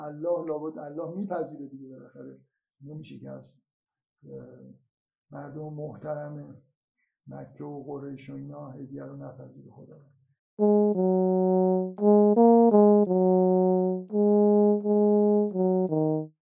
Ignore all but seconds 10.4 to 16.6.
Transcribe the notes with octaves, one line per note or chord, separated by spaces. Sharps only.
G#3
F#3
G#3
A#3
G#3
F#3
G#3
G#3
F#3
D#3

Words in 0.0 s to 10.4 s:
الله لابد الله میپذیره دیگه بالاخره. نمیشه که از مردم محترم مکه و قریش و اینا هدیه رو نپذیره خدا